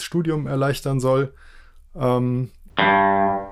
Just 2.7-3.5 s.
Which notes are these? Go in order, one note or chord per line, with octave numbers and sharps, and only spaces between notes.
G2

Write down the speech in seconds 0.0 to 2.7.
Studium erleichtern soll, ähm,